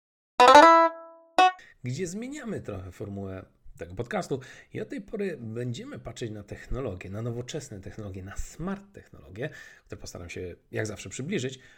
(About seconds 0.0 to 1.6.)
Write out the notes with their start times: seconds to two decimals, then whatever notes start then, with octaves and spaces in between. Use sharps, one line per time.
0.40 B3
0.48 C4
0.55 D4
0.62 E4
1.38 F#4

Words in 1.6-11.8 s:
gdzie zmieniamy trochę formułę tego podcastu i od tej pory będziemy patrzeć na technologie, na nowoczesne technologie, na smart technologie, które postaram się jak zawsze przybliżyć,